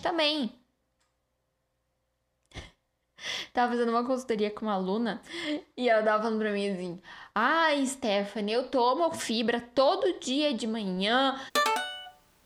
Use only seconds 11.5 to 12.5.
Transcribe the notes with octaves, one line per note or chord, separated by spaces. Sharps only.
D5
A4
F#5